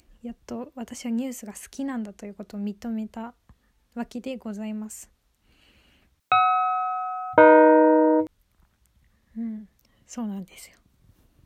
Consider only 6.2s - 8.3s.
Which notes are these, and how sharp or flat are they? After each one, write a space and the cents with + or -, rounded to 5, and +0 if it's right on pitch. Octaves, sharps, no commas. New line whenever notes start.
F#5 +0 D#6 +45
D#4 +0 B4 -35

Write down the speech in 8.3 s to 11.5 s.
うん。そうなんですよ。